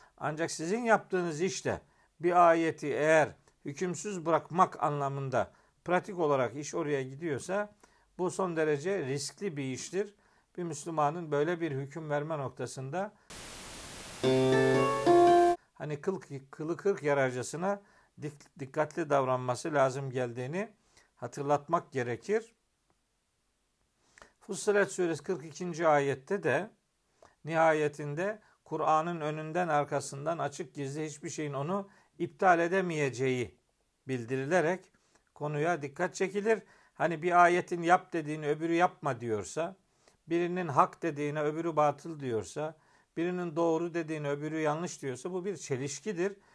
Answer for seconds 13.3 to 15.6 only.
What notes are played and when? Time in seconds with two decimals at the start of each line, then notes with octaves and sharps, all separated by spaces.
14.24 C3
14.52 A4
14.74 C#5
15.06 F4
15.27 G5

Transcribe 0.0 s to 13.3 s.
Ancak sizin yaptığınız işte bir ayeti eğer hükümsüz bırakmak anlamında pratik olarak iş oraya gidiyorsa bu son derece riskli bir iştir. Bir Müslümanın böyle bir hüküm verme noktasında